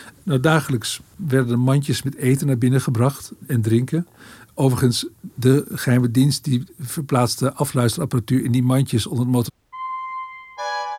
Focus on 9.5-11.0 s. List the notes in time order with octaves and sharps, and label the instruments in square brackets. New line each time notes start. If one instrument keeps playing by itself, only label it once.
[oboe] C6
[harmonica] B4 G#5 [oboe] D5